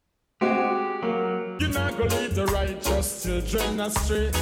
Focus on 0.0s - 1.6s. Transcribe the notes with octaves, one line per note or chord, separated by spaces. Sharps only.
G#3 C4 F#4 G4
F#3 A#3